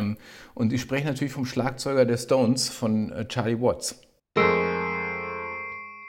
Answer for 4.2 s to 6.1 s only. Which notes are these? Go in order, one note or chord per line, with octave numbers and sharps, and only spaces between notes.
F2 G#3 A3 A#4 C#6 E6 C7 D7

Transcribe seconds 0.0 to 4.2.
ähm, und ich spreche natürlich vom Schlagzeuger der Stones, von äh, Charlie Watts.